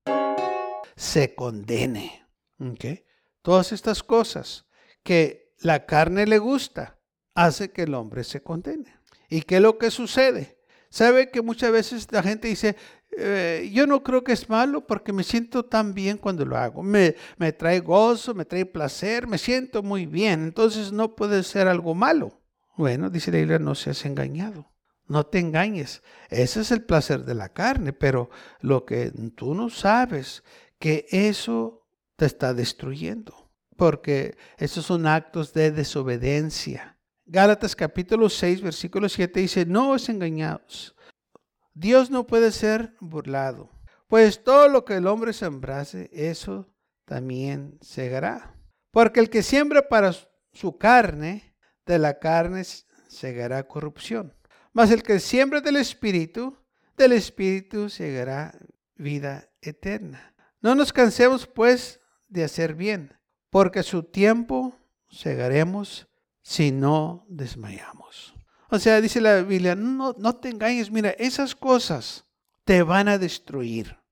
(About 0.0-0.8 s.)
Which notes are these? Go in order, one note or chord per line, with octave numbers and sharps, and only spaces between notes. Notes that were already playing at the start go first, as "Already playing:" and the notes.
C#4 G4 B4 C5 D#5 G#5 C#6
F#4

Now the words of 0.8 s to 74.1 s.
se condene. Todas estas cosas que la carne le gusta, hace que el hombre se condene. ¿Y qué es lo que sucede? ¿Sabe que muchas veces la gente dice, eh, yo no creo que es malo porque me siento tan bien cuando lo hago. Me, me trae gozo, me trae placer, me siento muy bien. Entonces no puede ser algo malo. Bueno, dice la Biblia, no seas engañado. No te engañes. Ese es el placer de la carne, pero lo que tú no sabes, que eso te está destruyendo, porque esos son actos de desobediencia. Gálatas capítulo 6, versículo 7 dice, no os engañados. Dios no puede ser burlado, pues todo lo que el hombre sembrase, eso también segará. Porque el que siembra para su carne, de la carne segará corrupción. Mas el que siembra del Espíritu, del Espíritu segará vida eterna. No nos cansemos pues de hacer bien, porque su tiempo segaremos si no desmayamos. O sea, dice la Biblia, no, no te engañes, mira, esas cosas te van a destruir.